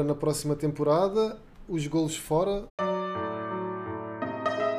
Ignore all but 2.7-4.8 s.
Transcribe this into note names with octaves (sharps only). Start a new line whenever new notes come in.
F#3 D5
A2
F#3
A2
C3 D#5
D#5
G#3 E5